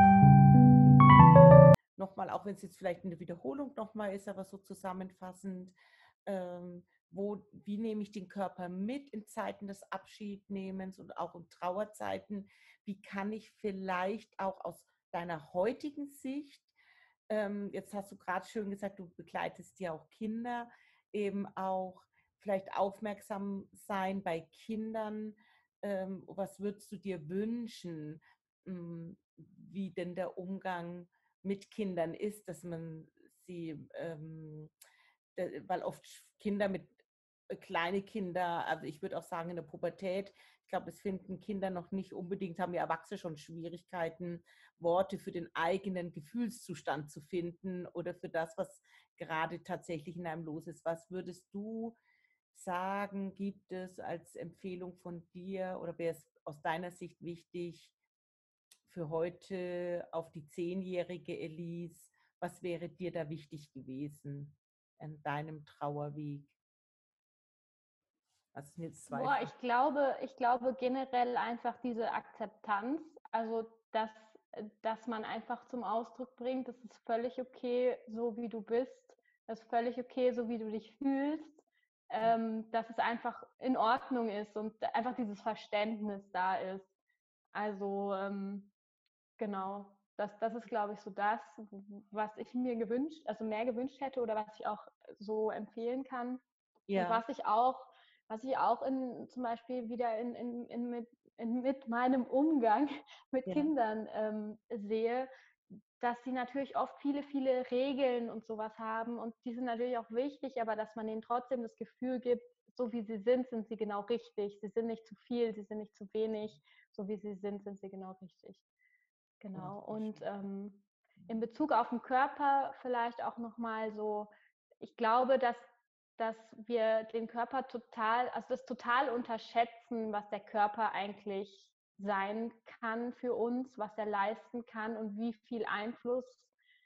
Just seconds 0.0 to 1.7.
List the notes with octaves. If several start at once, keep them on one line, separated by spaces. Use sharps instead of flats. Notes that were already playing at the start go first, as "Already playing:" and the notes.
Already playing: G3 G5
C#3
B3
C#3
C#6
B5
E3 A5
C#5
C#3 D5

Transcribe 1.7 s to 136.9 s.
nochmal, auch wenn es jetzt vielleicht eine Wiederholung nochmal ist, aber so zusammenfassend, ähm, wo, wie nehme ich den Körper mit in Zeiten des Abschiednehmens und auch in Trauerzeiten? Wie kann ich vielleicht auch aus deiner heutigen Sicht ähm, jetzt hast du gerade schön gesagt, du begleitest ja auch Kinder, eben auch vielleicht aufmerksam sein bei Kindern. Ähm, was würdest du dir wünschen, ähm, wie denn der Umgang mit Kindern ist, dass man sie, ähm, weil oft Kinder mit kleine Kinder, also ich würde auch sagen in der Pubertät, ich glaube, es finden Kinder noch nicht unbedingt, haben ja Erwachsene schon Schwierigkeiten, Worte für den eigenen Gefühlszustand zu finden oder für das, was gerade tatsächlich in einem los ist. Was würdest du sagen, gibt es als Empfehlung von dir oder wäre es aus deiner Sicht wichtig für heute auf die zehnjährige Elise? Was wäre dir da wichtig gewesen an deinem Trauerweg? Was sind jetzt zwei? Boah, ich glaube, ich glaube generell einfach diese Akzeptanz, also dass, dass man einfach zum Ausdruck bringt, das ist völlig okay, so wie du bist, das ist völlig okay, so wie du dich fühlst, ähm, dass es einfach in Ordnung ist und einfach dieses Verständnis da ist. Also ähm, genau, das, das ist, glaube ich, so das, was ich mir gewünscht, also mehr gewünscht hätte oder was ich auch so empfehlen kann. Ja. Und was ich auch was ich auch in, zum Beispiel wieder in, in, in mit, in, mit meinem Umgang mit ja. Kindern ähm, sehe, dass sie natürlich oft viele, viele Regeln und sowas haben und die sind natürlich auch wichtig, aber dass man ihnen trotzdem das Gefühl gibt, so wie sie sind, sind sie genau richtig. Sie sind nicht zu viel, sie sind nicht zu wenig. So wie sie sind, sind sie genau richtig. Genau. Und ähm, in Bezug auf den Körper vielleicht auch nochmal so, ich glaube, dass dass wir den Körper total, also das total unterschätzen, was der Körper eigentlich sein kann für uns, was er leisten kann und wie viel Einfluss